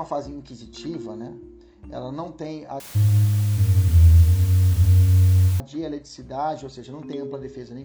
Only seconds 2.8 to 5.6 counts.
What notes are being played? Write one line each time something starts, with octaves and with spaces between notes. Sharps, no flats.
G#2
F#2
E2
F#2
E2
F#2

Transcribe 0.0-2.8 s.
uma fase inquisitiva, né? Ela não tem a